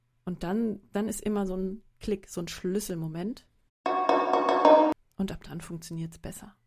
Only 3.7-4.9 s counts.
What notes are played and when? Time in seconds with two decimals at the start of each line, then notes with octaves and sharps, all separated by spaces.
3.86 F#4
4.09 F#4
4.33 F#4
4.49 F#4
4.65 D#4